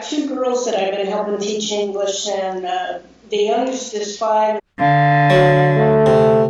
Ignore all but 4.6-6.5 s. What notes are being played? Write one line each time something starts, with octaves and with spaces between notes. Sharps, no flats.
D3 F5
F#3
A3
C3